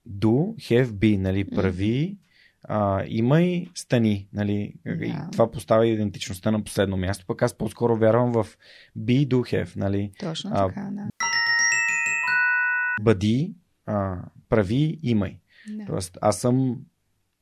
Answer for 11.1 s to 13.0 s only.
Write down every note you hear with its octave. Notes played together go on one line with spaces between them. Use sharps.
A#5 E6 B6
A#6
A#6
B6
E7
D#7
E7
B5 F#6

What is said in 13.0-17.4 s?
бъди, а, прави, имай. Yeah. Тоест, аз съм